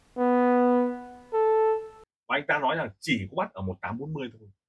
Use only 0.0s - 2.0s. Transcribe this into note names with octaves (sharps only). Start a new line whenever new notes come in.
B3
A4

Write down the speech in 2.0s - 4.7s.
và anh ta nói là chỉ có bắt ở 1840 thôi.